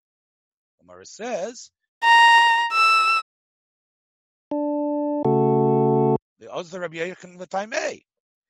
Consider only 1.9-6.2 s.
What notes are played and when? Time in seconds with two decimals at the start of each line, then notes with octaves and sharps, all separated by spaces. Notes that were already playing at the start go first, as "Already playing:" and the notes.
2.04 A#5
2.73 E6
4.51 D4
5.25 C#3 A3 F#4 A4